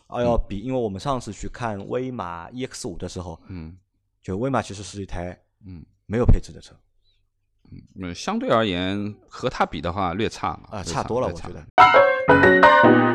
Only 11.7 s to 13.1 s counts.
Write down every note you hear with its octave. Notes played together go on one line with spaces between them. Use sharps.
F#5 A#5 B5 E6 F6 C7
C5 C#5
F#1 B4 F#6
F#3 C#4 A#6
C5 D5 A#5 C6 F#6
A#2 B3 D#4 G4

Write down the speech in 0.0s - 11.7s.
啊，要比，因为我们上次去看威马 EX 五的时候，嗯，就威马其实是一台嗯没有配置的车，嗯，相对而言和它比的话略差嘛，啊，差多了我觉得。